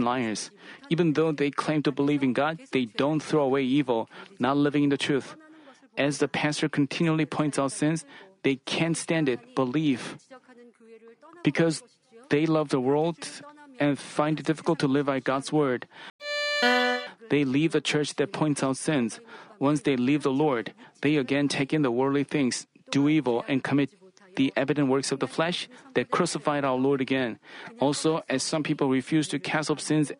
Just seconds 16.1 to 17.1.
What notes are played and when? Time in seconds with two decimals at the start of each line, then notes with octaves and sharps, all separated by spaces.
16.23 D5
16.63 B3